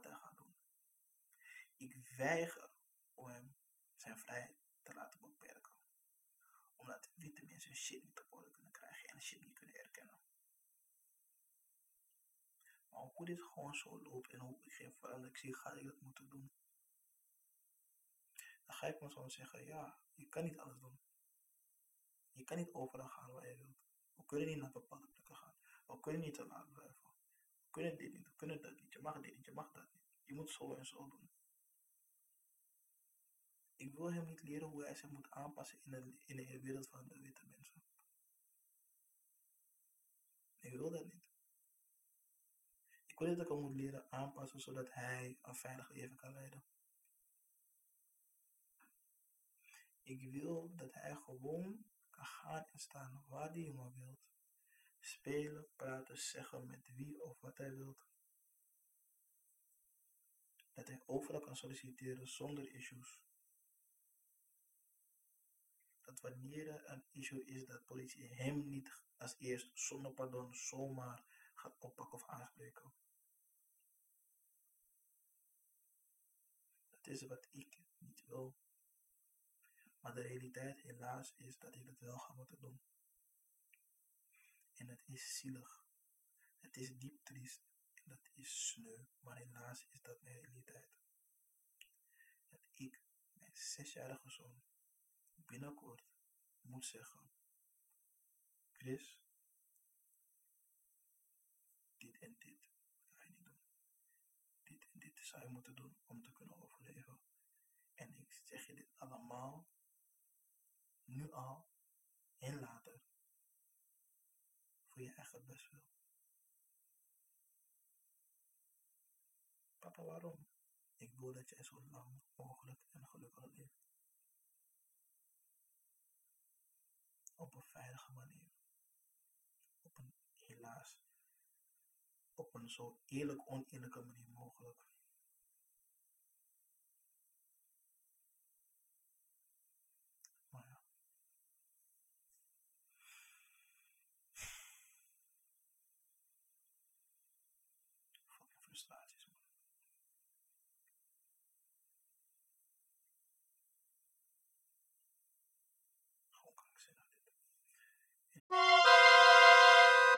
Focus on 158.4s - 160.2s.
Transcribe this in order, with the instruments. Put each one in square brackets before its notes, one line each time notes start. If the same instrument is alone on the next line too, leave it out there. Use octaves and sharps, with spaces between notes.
[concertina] F#4 [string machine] F5 C6
[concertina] B4 C5 D#6